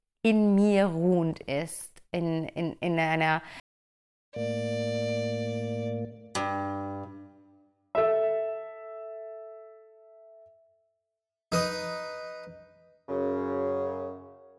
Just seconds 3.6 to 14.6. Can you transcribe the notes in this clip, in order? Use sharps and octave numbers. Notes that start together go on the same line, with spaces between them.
A2 A#3 D5
G2
A4 E5
D#4 B4 D#6
F#2 C#3